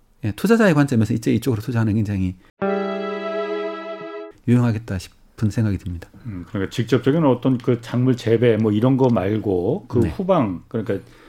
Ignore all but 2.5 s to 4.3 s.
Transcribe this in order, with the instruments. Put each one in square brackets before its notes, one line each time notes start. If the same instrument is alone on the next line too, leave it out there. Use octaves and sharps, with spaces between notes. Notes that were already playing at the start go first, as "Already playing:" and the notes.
[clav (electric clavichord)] G3 [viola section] E4 G#4 E5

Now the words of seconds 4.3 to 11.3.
유용하겠다 싶은 생각이 듭니다. 음, 그러니까 직접적인 어떤 그 작물 재배 뭐 이런 거 말고 그 네. 후방 그러니까